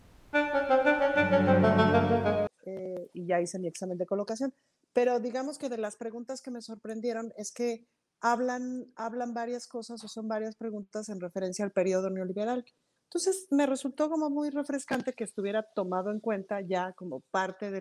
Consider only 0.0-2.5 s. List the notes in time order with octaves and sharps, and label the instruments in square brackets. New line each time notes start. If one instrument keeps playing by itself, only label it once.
[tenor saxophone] D4
C#4
C4
D4
C#4
[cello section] G2 D3 F#3 [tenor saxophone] D4
[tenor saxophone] C#4
C4
A3
A3
A#3
A#3
G#3